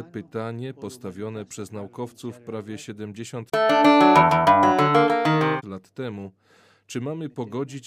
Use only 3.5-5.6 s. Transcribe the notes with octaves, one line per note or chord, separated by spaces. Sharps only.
A3
D4
D4
F#3
E2
E2
G2
F#3
D3
A#3
A#3
D#3
C3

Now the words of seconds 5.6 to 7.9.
lat temu czy mamy pogodzić